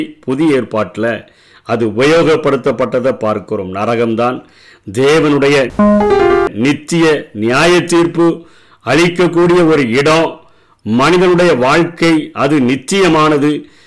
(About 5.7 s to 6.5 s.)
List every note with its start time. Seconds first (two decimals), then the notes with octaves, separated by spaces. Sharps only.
5.79 G#3
6.00 G#4
6.10 G4
6.19 F4
6.30 G4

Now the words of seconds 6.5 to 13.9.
நித்திய நியாய தீர்ப்பு அளிக்கக்கூடிய ஒரு இடம். மனிதனுடைய வாழ்க்கை அது நித்தியமானது.